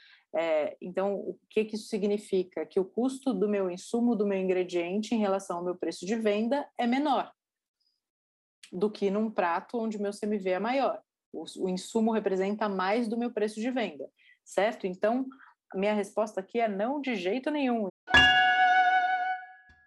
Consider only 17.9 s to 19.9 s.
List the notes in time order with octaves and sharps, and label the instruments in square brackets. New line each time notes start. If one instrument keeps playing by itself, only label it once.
[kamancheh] F#5 [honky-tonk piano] G#6 F7